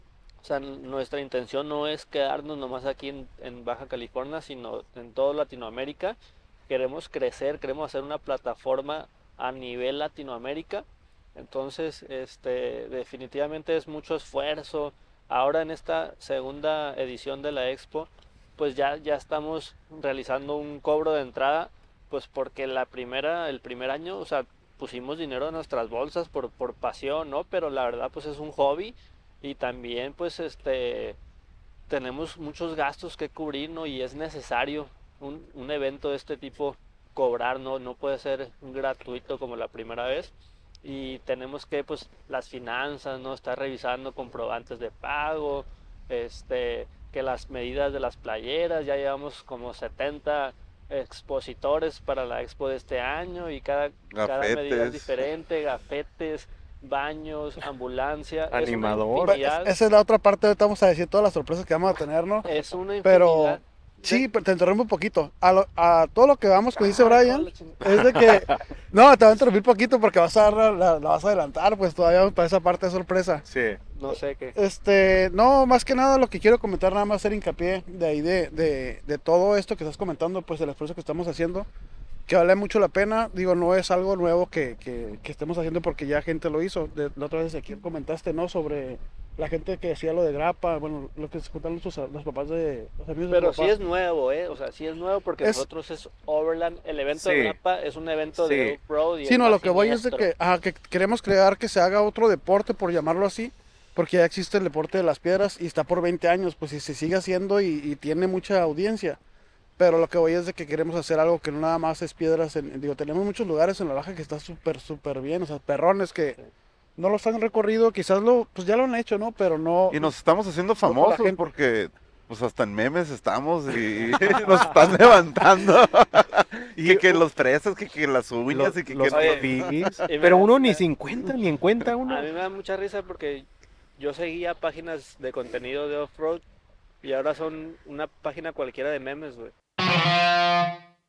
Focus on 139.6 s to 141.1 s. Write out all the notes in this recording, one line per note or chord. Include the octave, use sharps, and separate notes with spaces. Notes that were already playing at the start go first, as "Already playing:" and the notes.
F#3
F3
E3
F3